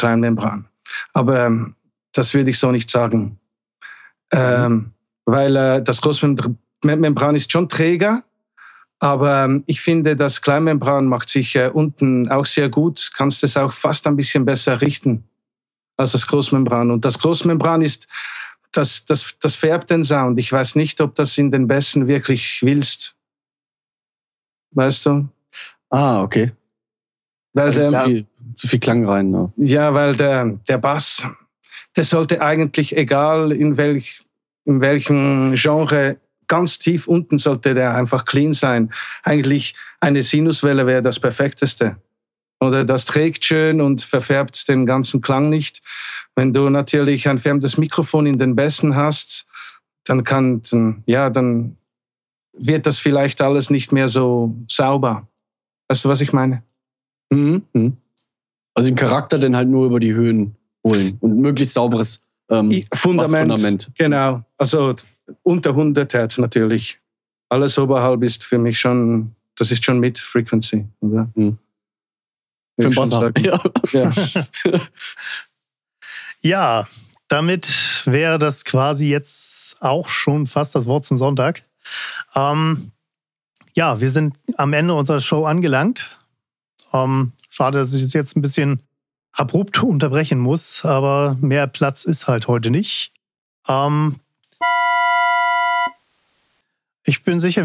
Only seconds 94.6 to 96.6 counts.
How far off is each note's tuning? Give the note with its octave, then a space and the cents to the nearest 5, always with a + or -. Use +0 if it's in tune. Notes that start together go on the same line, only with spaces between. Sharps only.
F5 +0 B5 +0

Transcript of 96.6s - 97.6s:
ich bin sicher,